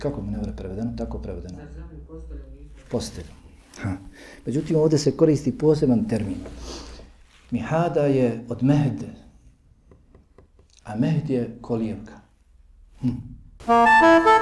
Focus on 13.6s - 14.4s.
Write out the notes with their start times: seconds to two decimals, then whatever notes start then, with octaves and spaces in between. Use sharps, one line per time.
13.68 A#3
13.86 A5
14.01 E4
14.26 A4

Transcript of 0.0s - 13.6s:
Kako mi ne vre prevedeno? Tako prevedeno. Zar zemlju postelju Ha. Međutim, ovdje se koristi poseban termin. Mihada je od mehde, a mehd je kolijevka. Hm